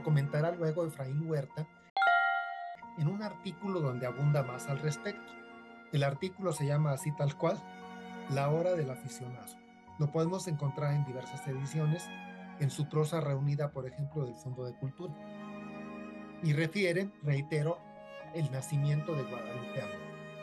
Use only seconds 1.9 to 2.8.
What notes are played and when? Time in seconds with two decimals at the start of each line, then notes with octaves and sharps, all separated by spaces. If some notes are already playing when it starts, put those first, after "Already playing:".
1.97 G5
2.02 F6
2.07 F5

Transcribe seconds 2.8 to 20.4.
en un artículo donde abunda más al respecto. El artículo se llama así tal cual, La hora del aficionado. Lo podemos encontrar en diversas ediciones, en su prosa reunida, por ejemplo, del Fondo de Cultura. Y refiere, reitero, el nacimiento de Guadalupe Amor.